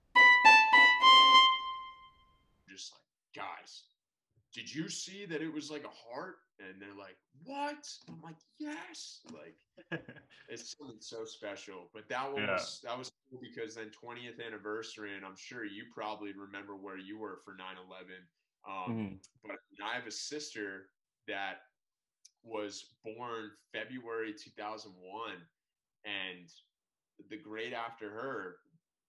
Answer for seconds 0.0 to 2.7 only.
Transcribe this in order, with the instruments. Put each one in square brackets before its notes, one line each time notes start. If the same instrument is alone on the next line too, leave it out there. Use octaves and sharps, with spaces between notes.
[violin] B5
A5
B5
C6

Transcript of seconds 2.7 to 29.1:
just like, guys, did you see that it was like a heart? And they're like, what? I'm like, yes. Like, it's something so special. But that one yeah. was that was cool because then 20th anniversary, and I'm sure you probably remember where you were for 9/11. Um, mm-hmm. But I have a sister that was born February 2001, and the grade after her